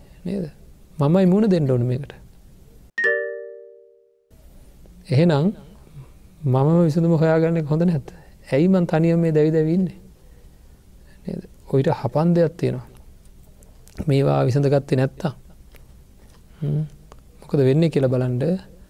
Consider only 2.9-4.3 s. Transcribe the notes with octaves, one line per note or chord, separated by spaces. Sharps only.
A#6
G4 A#4 D5 A6